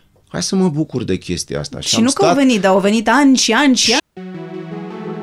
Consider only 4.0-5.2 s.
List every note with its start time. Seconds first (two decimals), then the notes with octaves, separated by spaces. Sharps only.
4.17 F#3 F#4
4.34 E3 E4
4.54 F#3 F#4
4.71 G#3 G#4
4.90 A3 A4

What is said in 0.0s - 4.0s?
Hai să mă bucur de chestia asta. Și, am nu că au stat- venit, dar au venit ani și ani și, și